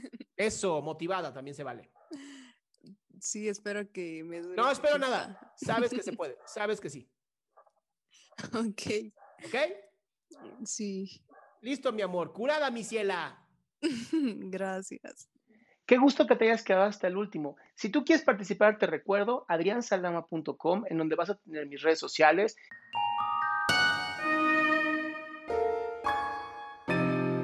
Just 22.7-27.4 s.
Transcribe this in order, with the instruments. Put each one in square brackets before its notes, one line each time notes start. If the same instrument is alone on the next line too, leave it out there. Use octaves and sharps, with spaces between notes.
[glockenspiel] A#6
G#5 A#5 F7
D6 D#6
G6 A#6
[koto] F#5
[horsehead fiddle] D#4 D#5
[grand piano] A4 A#4 F5
G#5 C#6 G#6
C3 F3 D#4 A6 D#7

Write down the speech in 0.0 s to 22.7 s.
Eso, motivada también se vale. Sí, espero que me dure. No espero nada. Sabes que se puede. Sabes que sí. Ok, ¿Ok? sí. Listo, mi amor. Curada, mi ciela. Gracias. Qué gusto que te hayas quedado hasta el último. Si tú quieres participar, te recuerdo adriansaldama.com, en donde vas a tener mis redes sociales,